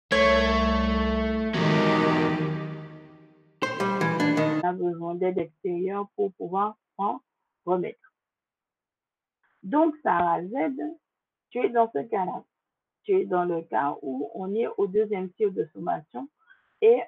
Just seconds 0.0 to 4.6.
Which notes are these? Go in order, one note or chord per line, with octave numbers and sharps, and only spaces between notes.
C2 A3 C#5
E2 D#3 F#3 G#3 G4
C5
G3
E3
D4
D#3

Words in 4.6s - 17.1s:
a besoin d'aide extérieure pour pouvoir s'en remettre. Donc, Sarah Z, tu es dans ce cas-là. Tu es dans le cas où on est au deuxième tir de sommation et